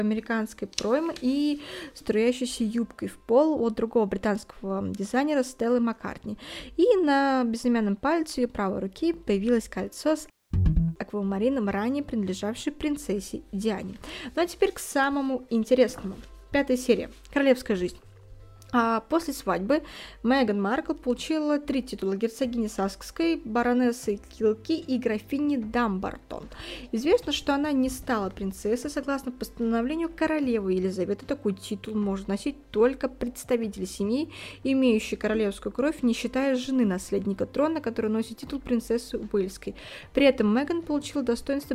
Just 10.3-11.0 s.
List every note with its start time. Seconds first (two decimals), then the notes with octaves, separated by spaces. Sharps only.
10.53 F#2
10.66 D#3
10.76 E3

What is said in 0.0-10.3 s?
американской проймой и струящейся юбкой в пол от другого британского дизайнера Стеллы Маккартни. И на безымянном пальце ее правой руки появилось кольцо с